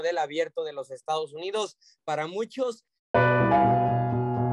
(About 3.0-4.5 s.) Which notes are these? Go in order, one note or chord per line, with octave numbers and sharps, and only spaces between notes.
B2 B4 D5
C2
F5 G#5
B2
B2
B2
B2